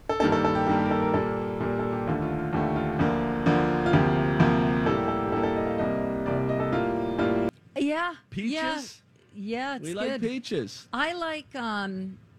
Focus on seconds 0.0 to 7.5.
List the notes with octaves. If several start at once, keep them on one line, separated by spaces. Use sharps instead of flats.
A4
G2 D#3 G3 A#3 A4
A4
A4
G4
G2 D#3 G3 A#3 G4
G4
A#4
A4
A#4
A#2 G3 A#3 A4
A#2 G3 A#3
A4
G4
D#2 D3 A3 F4
F4
F4
D#2 D3 A3 G4
F4
D2 D3 F3 A#3
D2 D3 F3 A#3
F4
D2 C3 F3 A#3 G4
D2 C3 F3 A#3
A2 G3 A#3 A4
G4
A4
G4
A2 G3 A#3 A4
A4
D#5
F5
C2 C3 G3 A#3 D#5
C2 C3 G3 A#3 D5
D5
D#5
A4
A2 G3 A#3 F4
A2 G3 A#3 F4